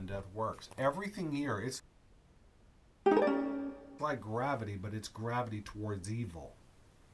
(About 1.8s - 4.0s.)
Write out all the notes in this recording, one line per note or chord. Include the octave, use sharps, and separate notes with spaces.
G4
D#4
A#4
D5
C#4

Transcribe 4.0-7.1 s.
like gravity, but it's gravity towards evil.